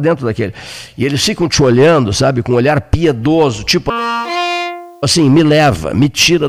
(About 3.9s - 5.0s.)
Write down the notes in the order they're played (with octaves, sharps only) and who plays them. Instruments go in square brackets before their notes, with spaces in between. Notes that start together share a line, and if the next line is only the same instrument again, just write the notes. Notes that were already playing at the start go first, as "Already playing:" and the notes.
Already playing: [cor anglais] A#3
[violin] A#4
F4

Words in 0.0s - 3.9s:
dentro daquele. E eles ficam te olhando, sabe, com um olhar piedoso, tipo